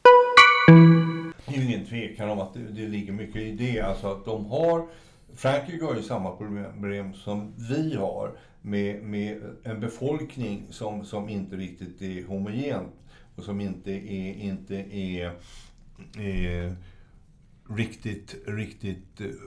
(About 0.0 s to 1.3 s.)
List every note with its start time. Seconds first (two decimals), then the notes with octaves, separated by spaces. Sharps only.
0.05 B4
0.37 C#6 D6 F#6 B6
0.68 E3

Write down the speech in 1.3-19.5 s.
Det är ju ingen tvekan om att det, det ligger mycket i det. Alltså att de har... Frankrike har ju samma problem som vi har med, med en befolkning som, som inte riktigt är homogent och som inte är, inte är, är riktigt, riktigt eh,